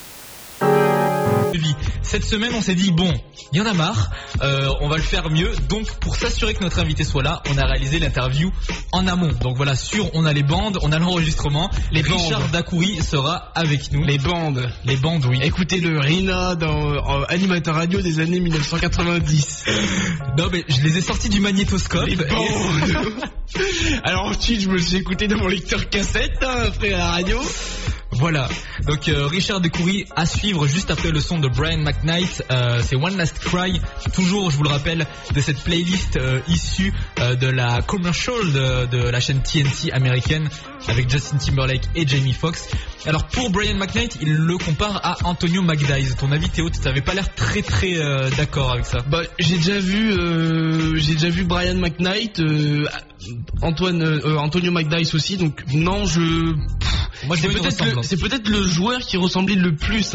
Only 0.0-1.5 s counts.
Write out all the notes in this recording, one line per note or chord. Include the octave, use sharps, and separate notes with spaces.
D3 F#3 A#3 G4 G#4 G5 E6
G#2 B2